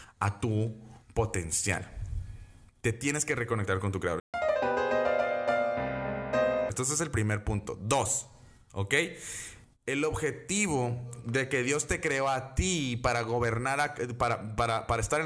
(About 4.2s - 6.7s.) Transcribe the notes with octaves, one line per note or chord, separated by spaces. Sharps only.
F5
D#5
D5
C5
B2 G4 B4
G#4 C5
B2 C5 D#5
D5 F5
B3 D5 F5
B2 D5 F5
C2
G#3
B2 C5 D#5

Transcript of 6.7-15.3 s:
Entonces es el primer punto. Dos, ¿ok? El objetivo de que Dios te creó a ti para gobernar, para, para, estar en